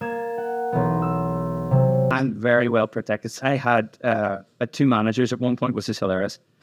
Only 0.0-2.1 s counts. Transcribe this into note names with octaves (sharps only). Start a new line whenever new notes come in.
A#3 G#6 A6 E7
F#5
B1 E3 B3
E6
C3 F#3